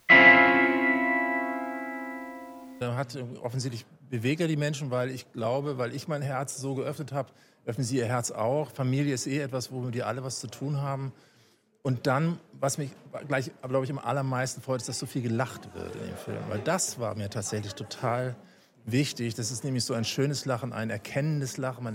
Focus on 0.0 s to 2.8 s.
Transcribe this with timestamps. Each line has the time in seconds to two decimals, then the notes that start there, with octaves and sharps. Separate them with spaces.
0.10 C4 C#4 E4 F4 E5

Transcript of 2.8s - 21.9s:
er hat offensichtlich bewegt er die Menschen, weil ich glaube, weil ich mein Herz so geöffnet habe, öffnen sie ihr Herz auch. Familie ist eh etwas, womit wir alle was zu tun haben. Und dann, was mich gleich, glaube ich, am allermeisten freut, ist, dass so viel gelacht wird in dem Film. Weil das war mir tatsächlich total wichtig. Das ist nämlich so ein schönes Lachen, ein erkennendes Lachen. Man